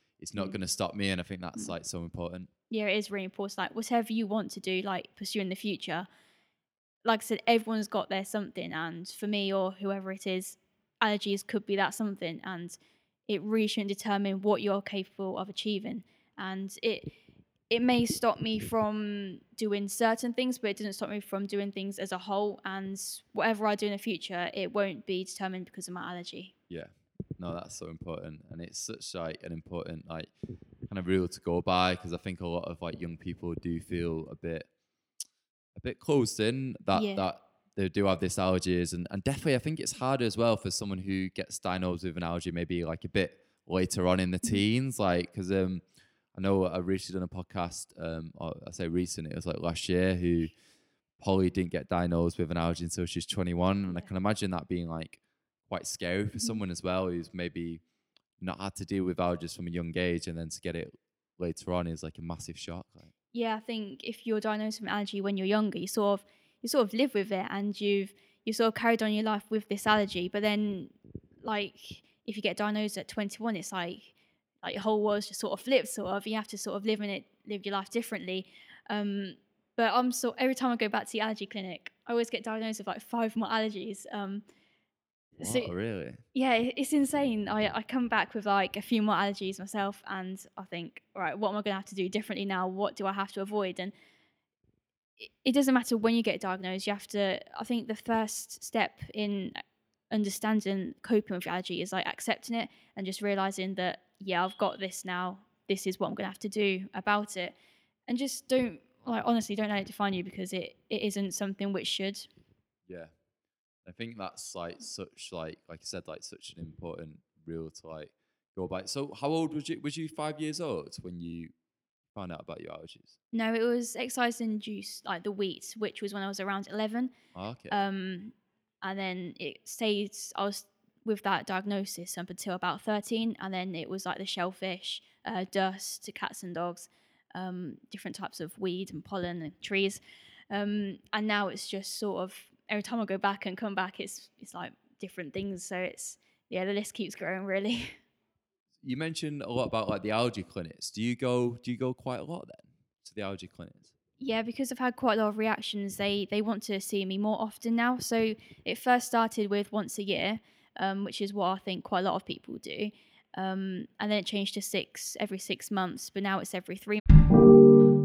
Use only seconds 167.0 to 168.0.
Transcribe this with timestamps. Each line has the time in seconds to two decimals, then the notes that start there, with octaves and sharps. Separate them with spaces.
167.10 D3
167.30 G3 A#3 D4 G4